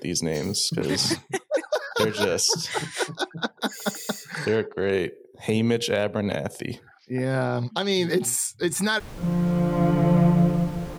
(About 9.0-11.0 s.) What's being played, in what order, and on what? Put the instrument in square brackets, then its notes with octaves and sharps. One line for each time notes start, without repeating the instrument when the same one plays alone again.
[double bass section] D3 F3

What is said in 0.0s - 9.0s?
these names because they're just they're great. Haymitch Abernathy. Yeah, I mean it's it's not